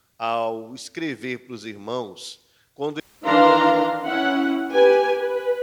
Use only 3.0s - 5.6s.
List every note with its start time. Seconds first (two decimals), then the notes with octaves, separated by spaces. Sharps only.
3.23 D#3 E3 D4 F5 A#5 C6
4.05 C#4 E4 F#5
4.71 G4 B4 G#5
5.18 B4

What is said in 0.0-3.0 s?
ao escrever para os irmãos, quando